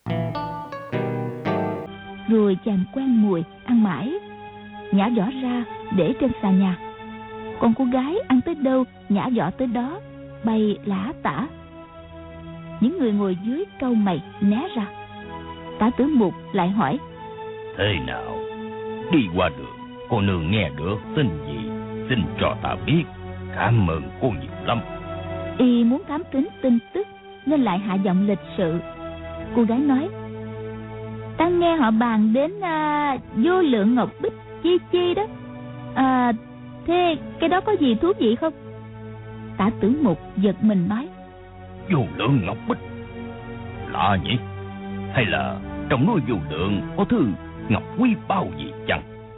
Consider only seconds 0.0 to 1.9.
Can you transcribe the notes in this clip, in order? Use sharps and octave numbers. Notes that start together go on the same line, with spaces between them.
A#1 E3
D4
C#5
B2 D#3 G3
G#2 D#3 F#3 A3 G4